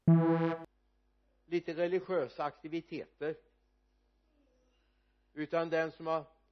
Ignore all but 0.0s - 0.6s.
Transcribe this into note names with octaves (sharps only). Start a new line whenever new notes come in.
E3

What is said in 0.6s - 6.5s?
lite religiösa aktiviteter. Utan den som har